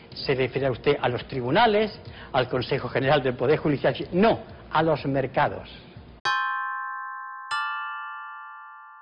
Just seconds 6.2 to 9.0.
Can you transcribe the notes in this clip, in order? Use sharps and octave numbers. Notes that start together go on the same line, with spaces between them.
G#5 C6 C#6 E6 G6 A6
A5 D6 F6 A6 E7 F#7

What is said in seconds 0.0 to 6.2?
¿Se referirá usted a los tribunales? ¿Al Consejo General del Poder Judicial? No, a los mercados.